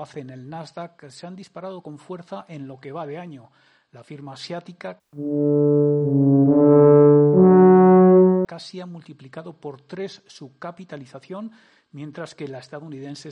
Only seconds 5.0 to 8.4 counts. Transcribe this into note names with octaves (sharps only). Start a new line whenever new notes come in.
D3
C#3
D3
F#3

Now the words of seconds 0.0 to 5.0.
hace en el Nasdaq, se han disparado con fuerza en lo que va de año. La firma asiática